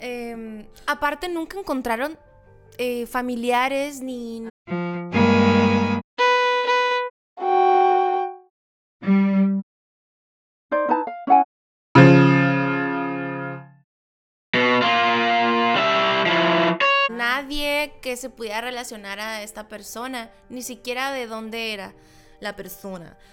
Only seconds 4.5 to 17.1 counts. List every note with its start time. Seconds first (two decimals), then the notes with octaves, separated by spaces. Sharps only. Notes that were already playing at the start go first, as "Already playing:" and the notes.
4.66 F3
5.11 G2 D#3 G#3 A#3 G#5 B5
6.19 B4
6.66 B4
7.42 F#4 G5
9.04 G3
10.71 D#4 C5 D5
10.88 D#4 E4 B4 A5
11.07 F5
11.27 C#4 E4 F#5 G#5
11.95 C#3 F3
14.54 B2
14.82 A#3 F4
15.76 G3 E5
16.26 F3 E4
16.81 C#5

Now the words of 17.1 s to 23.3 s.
nadie que se pudiera relacionar a esta persona, ni siquiera de dónde era la persona.